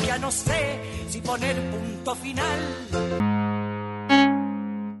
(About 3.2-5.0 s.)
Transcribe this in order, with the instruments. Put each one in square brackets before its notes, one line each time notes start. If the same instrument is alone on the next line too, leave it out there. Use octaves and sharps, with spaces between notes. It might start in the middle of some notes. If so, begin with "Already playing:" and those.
Already playing: [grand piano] G#2
[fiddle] C#4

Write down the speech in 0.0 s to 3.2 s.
ya no sé si poner punto final